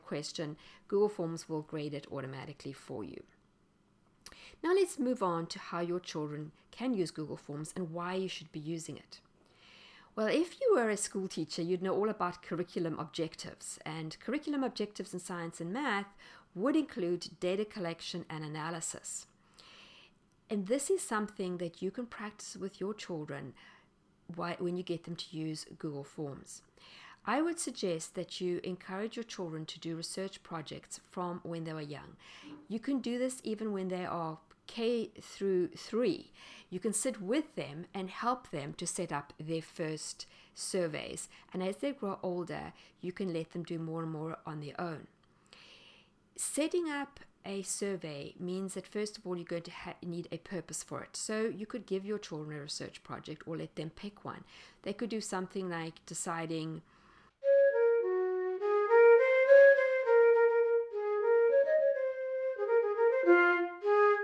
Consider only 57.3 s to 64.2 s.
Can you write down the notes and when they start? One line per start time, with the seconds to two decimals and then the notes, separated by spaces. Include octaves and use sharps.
57.44 C#5
57.72 A#4
58.02 F#4
58.59 G#4
58.89 A#4
59.18 C5
59.47 C#5
59.76 C5
60.05 A#4
60.34 A#4
60.48 A#4
60.63 A#4
60.92 G#4
61.21 A#4
61.50 C#5
61.65 D#5
61.79 C#5
61.94 C5
62.57 G#4
62.67 A#4
62.81 G#4
62.96 A#4
63.10 C5
63.25 F4
63.83 G#4